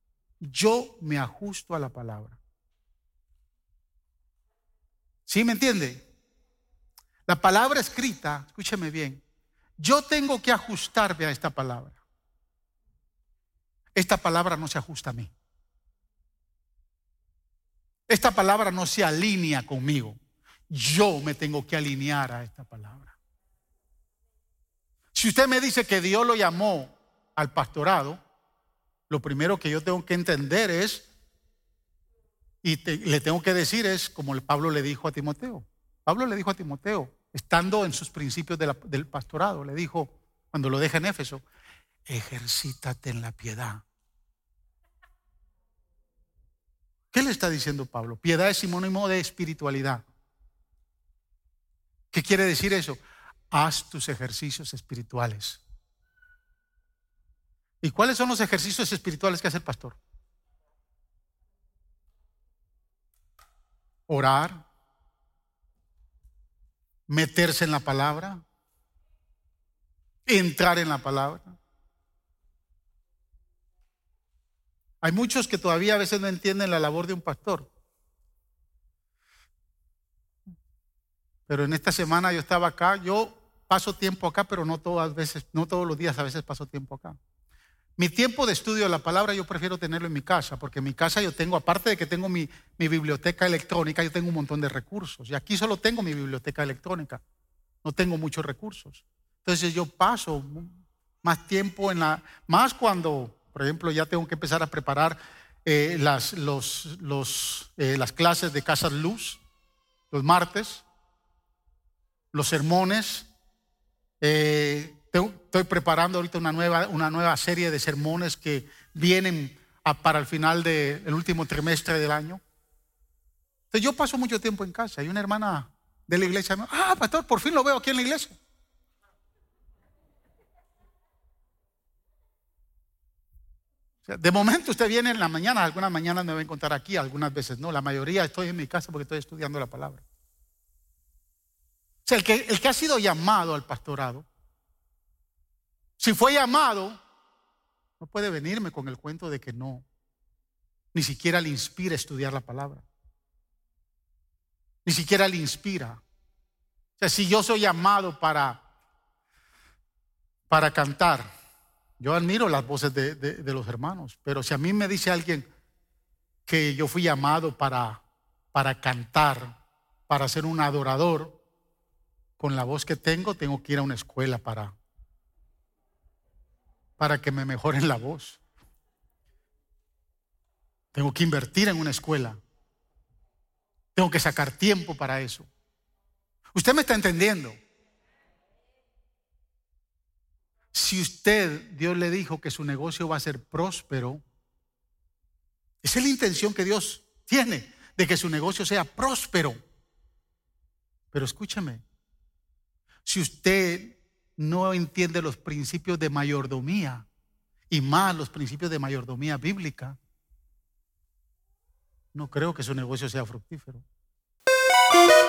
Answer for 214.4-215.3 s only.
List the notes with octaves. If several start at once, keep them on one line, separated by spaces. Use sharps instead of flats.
C5
F#5 B5
F4 F5 D6
B4 D#5